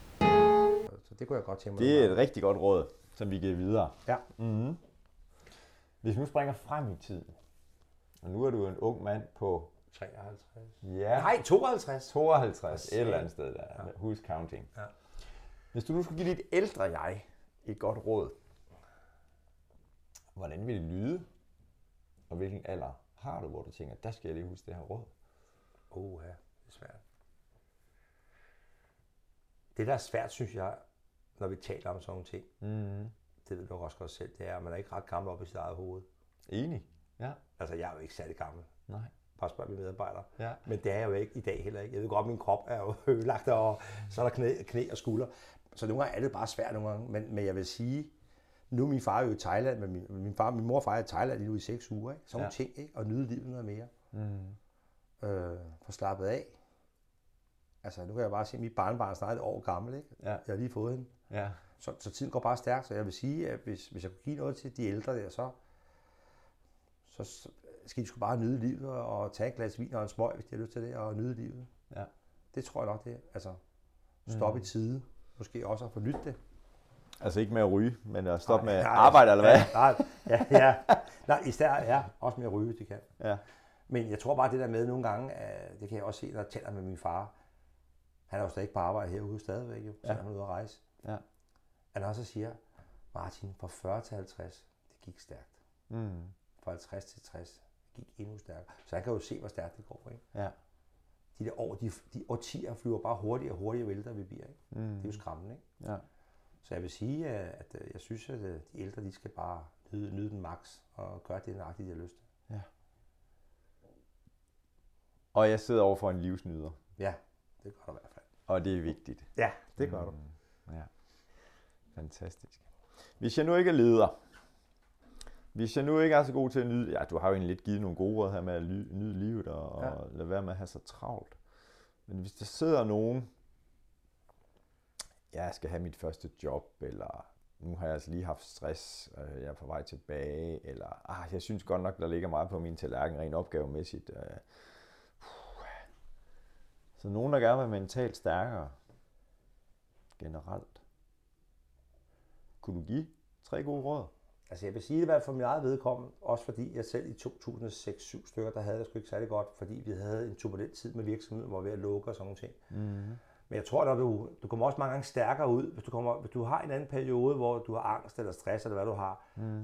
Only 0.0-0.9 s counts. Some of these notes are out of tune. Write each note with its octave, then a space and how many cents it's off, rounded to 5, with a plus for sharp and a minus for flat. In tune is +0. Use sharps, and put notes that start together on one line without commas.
A3 +0 G#4 +0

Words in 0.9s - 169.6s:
så det kunne jeg godt tænke mig. Det er et rigtig godt råd, som vi giver videre. Ja. Mm-hmm. Hvis vi nu springer frem i tiden, og nu er du en ung mand på 53. ja, Nej, 52. 52, et satan. eller andet sted der. Ja. Who's counting? Ja. Hvis du nu skulle give dit ældre jeg et godt råd, hvordan vil det lyde? Og hvilken alder har du, hvor du tænker, der skal jeg lige huske det her råd? Åh, ja, det er svært. Det, der er svært, synes jeg, når vi taler om sådan nogle ting, Mm. det ved du også godt selv, det er, at man er ikke ret gammel op i sit eget hoved. Enig? Ja. Altså, jeg er jo ikke særlig gammel. Nej. Bare spørg mine medarbejdere. Ja. Men det er jeg jo ikke i dag heller ikke. Jeg ved godt, at min krop er jo ødelagt, og så er der knæ, knæ og skulder. Så nogle gange er det bare svært nogle gange. Men, men jeg vil sige, nu er min far jo i Thailand, men min, min, far, min mor og far er i Thailand lige nu i seks uger. Ikke? Sådan Ja. ting, ikke? og nyde livet noget mere. Mm. Øh, få slappet af. Altså, nu kan jeg bare se, at mit barnbarn er snart et år gammel. Ikke? Ja. Jeg har lige fået hende. Ja. Så, så tiden går bare stærkt, så jeg vil sige, at hvis, hvis jeg kunne give noget til de ældre der, så, så skal de sgu bare nyde livet og tage et glas vin og en smøg, hvis de har lyst til det, og nyde livet. Ja. Det tror jeg nok, det er. Altså, stoppe mm. i tide. Måske også at få nyt det. Altså ikke med at ryge, men at stoppe med Nej, arbejde, eller hvad? Nej, ja, ja. Nej, især ja, også med at ryge, hvis de kan. Ja. Men jeg tror bare, det der med nogle gange, at det kan jeg også se, når jeg taler med min far. Han er jo stadig på arbejde herude stadigvæk, jo, selvom han er ude at rejse. Ja. Han også siger, Martin, fra 40 til 50, det gik stærkt. Mm. Fra 50 til 60, det gik endnu stærkere. Så han kan jo se, hvor stærkt det går. Ikke? Ja. De der år, de, de årtier flyver bare hurtigere og hurtigere, jo ældre vi bliver. Ikke? Mm. Det er jo skræmmende. Ikke? Ja. Så jeg vil sige, at at, øh, jeg synes, at øh, de ældre, de skal bare nyde, nyde den max og gøre det nøjagtigt, de har lyst til. Og jeg sidder over for en livsnyder, Ja, det gør der i hvert fald. og det er vigtigt. Ja, det gør du. Ja. Fantastisk. Hvis jeg nu ikke er leder, hvis jeg nu ikke er så god til at nyde, ja, du har jo egentlig lidt givet nogle gode råd her med at nyde livet og. Ja. og lade være med at have så travlt. Men hvis der sidder nogen, jeg skal have mit første job, eller nu har jeg altså lige haft stress, øh, jeg er på vej tilbage, eller ah, jeg synes godt nok, der ligger meget på min tallerken rent opgavemæssigt. Øh, så nogen, der gerne vil være mentalt stærkere, generelt. Kunne du give tre gode råd? Altså jeg vil sige det i hvert fald for min eget vedkommende, også fordi jeg selv i 2006-7 stykker, der havde det sgu ikke særlig godt, fordi vi havde en turbulent tid med virksomheden, hvor vi var ved at lukke og sådan nogle ting. Mm. Men jeg tror, at du, du kommer også mange gange stærkere ud, hvis du, kommer, hvis du har en anden periode, hvor du har angst eller stress, eller hvad du har, mm.